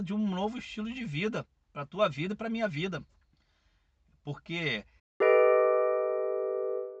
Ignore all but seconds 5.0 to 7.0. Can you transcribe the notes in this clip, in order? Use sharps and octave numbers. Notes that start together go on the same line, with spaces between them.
G4 A4 B4 D#5 D7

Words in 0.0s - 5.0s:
de um novo estilo de vida para tua vida e para a minha vida. Porque